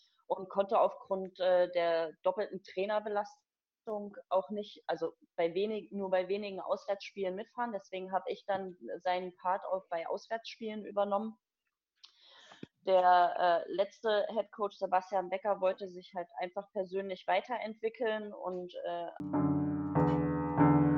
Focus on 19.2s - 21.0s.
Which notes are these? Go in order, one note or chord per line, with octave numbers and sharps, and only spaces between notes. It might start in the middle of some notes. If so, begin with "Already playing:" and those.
Already playing: F#2 D3
F#2 D3
E2 D3
E2 D3